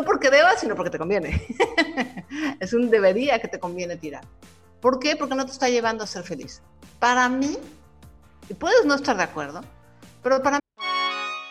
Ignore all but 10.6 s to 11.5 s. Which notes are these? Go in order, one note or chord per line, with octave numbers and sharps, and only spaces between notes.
G#3 C#4 F#4 C#6
D#6